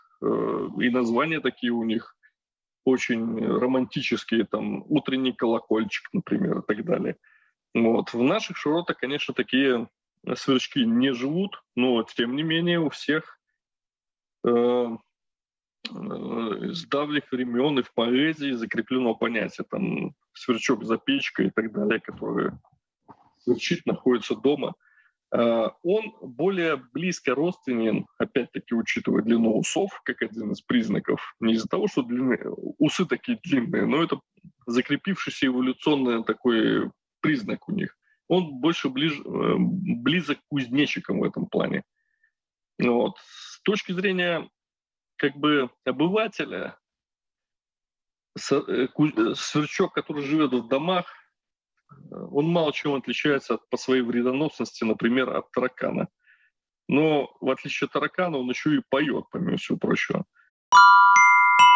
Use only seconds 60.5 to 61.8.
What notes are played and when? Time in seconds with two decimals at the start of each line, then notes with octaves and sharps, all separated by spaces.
60.72 B5 D6 F6
61.16 C7
61.59 B5 E7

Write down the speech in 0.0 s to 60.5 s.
э, и названия такие у них очень романтические, там, утренний колокольчик, например, и так далее. Вот. В наших широтах, конечно, такие сверчки не живут, но, тем не менее, у всех э, э, с давних времен и в поэзии закреплено понятие, там, сверчок за печкой и так далее, который сверчит, находится дома– Э, он более близко родственен, опять-таки учитывая длину усов, как один из признаков, не из-за того, что длины, усы такие длинные, но это закрепившийся эволюционный такой признак у них. Он больше ближ, э, близок к кузнечикам в этом плане. Вот. С точки зрения как бы обывателя, э, сверчок, который живет в домах, он мало чем отличается от, по своей вредоносности, например, от таракана. Но в отличие от таракана он еще и поет, помимо всего прочего.